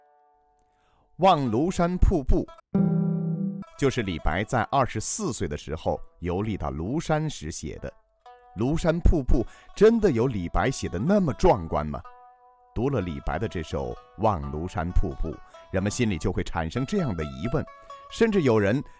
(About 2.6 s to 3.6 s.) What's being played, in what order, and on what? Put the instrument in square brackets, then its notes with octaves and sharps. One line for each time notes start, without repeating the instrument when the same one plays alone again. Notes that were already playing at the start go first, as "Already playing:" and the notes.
[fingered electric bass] E3 G3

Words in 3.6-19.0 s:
就是李白在二十四岁的时候游历到庐山时写的。庐山瀑布真的有李白写的那么壮观吗？读了李白的这首《望庐山瀑布》，人们心里就会产生这样的疑问，甚至有人